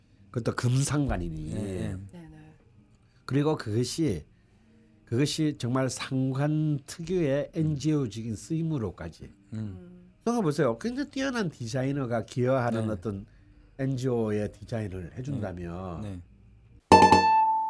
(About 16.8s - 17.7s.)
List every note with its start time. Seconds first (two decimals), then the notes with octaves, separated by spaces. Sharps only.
16.92 A5
17.02 A5
17.12 A5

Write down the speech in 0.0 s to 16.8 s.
그것도 금상관이니. 네. 네. 네, 네. 그리고 그것이 그것이 정말 상관 특유의 NGO적인 쓰임으로까지. 음. 음. 생각해 보세요. 굉장히 뛰어난 디자이너가 기여하는 네. 어떤 NGO의 디자인을 해준다면 네.